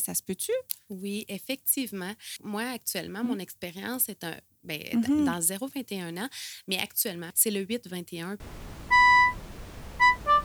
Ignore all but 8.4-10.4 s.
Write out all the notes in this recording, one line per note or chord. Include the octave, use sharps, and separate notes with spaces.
B5
B5
D5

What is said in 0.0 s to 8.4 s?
Ça se peut-tu? Oui, effectivement. Moi, actuellement, mon mmh. expérience est un, ben, mmh dans 0-21 ans, mais actuellement, c'est le 8-21.